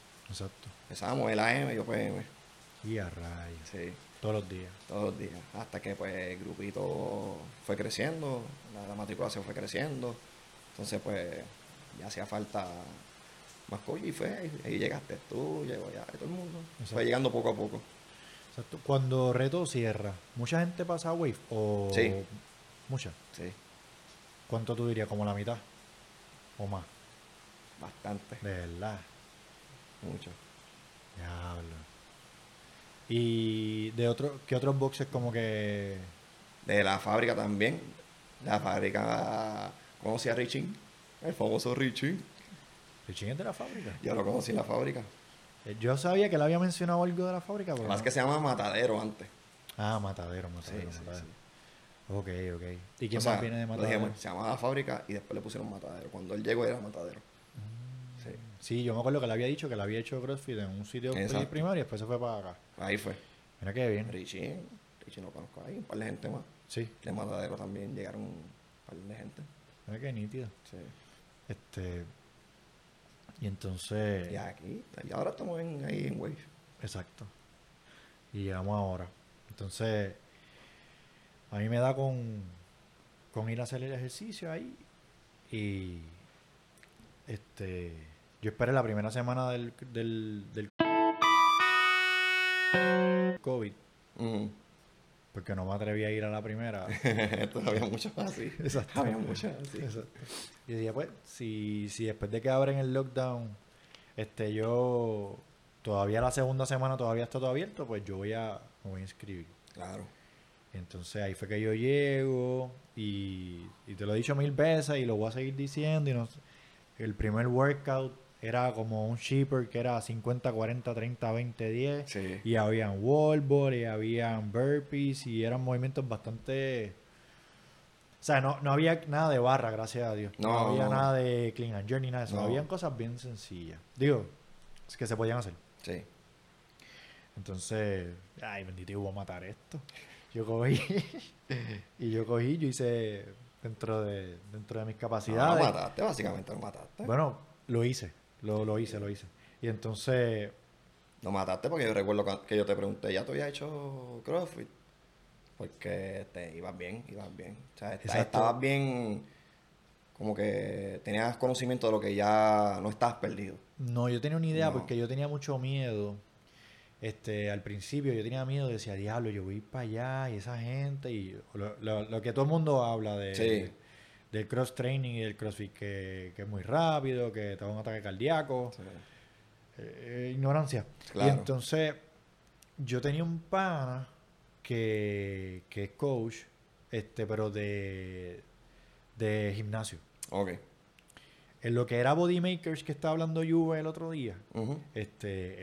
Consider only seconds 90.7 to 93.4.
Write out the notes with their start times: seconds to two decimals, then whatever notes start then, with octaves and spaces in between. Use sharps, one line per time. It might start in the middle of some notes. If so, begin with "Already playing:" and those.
90.80 E4 A4
91.22 B5 D6 D#6
91.60 F#4 D#6
92.74 F#3 C5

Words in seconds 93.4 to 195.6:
COVID, porque no me atreví a ir a la primera. Todavía muchos así. Exacto. Había muchos así. Exacto. Y decía, pues, si, si después de que abren el lockdown, este yo todavía la segunda semana todavía está todo abierto, pues yo voy a, me voy a inscribir. Claro. Entonces ahí fue que yo llego y, y te lo he dicho mil veces y lo voy a seguir diciendo. Y no el primer workout era como un shipper que era 50, 40, 30, 20, 10. Sí. Y habían wall ball y habían burpees y eran movimientos bastante... O sea, no, no había nada de barra, gracias a Dios. No, No, había nada de clean and jerk ni nada de eso. No. Habían cosas bien sencillas. Digo, es que se podían hacer. Sí. Entonces, ay, bendito, yo voy a matar esto. Yo cogí y yo cogí, yo hice dentro de dentro de mis No, lo capacidades. mataste, básicamente lo mataste. bueno, lo hice, lo, lo hice, lo hice. Y entonces, Lo mataste porque yo recuerdo cu- que yo te pregunté, ¿ya te había hecho CrossFit? Porque te ibas bien, ibas bien. O sea, estabas bien, como que tenías conocimiento de lo que ya no estabas perdido. no, yo tenía una idea No. porque yo tenía mucho miedo. Este, al principio yo tenía miedo, decía, diablo, yo voy para allá y esa gente y lo, lo- lo que todo el mundo habla de, Sí. del cross training y del crossfit que, que es muy rápido, que te da un ataque cardíaco. eh, ignorancia. Claro. Y entonces, yo tenía un pana que, que es coach, este, pero de, de gimnasio. Ok. En lo que era Bodymakers que estaba hablando Juve el otro día, este,